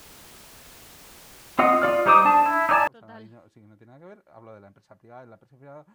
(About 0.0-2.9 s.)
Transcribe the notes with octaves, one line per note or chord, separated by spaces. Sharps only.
C4 F4 D#5 F#5 D#6
F4 D5 F6
G3 D#4 C5 D6 D#6
D4 A5
E4
D#4 E4 D5 G#5 A5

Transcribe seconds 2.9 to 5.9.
o sea, no, sí, no tiene nada que ver. Hablo de la empresa privada. En la empresa privada